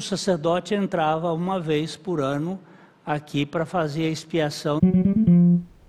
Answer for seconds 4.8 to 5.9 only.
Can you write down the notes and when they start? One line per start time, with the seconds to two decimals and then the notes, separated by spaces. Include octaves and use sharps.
4.82 F#3
4.94 F#3
5.05 G3
5.16 A3
5.27 F3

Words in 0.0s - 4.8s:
sacerdote entrava uma vez por ano aqui para fazer a expiação